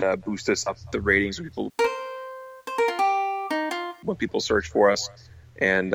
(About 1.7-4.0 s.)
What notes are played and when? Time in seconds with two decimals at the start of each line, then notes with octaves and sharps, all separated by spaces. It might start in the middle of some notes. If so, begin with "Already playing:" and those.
1.79 A#4
1.84 C5
2.67 C5
2.78 A#4
2.88 F4
2.99 G4
3.50 D#4
3.71 F4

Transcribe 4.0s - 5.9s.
when people search for us. And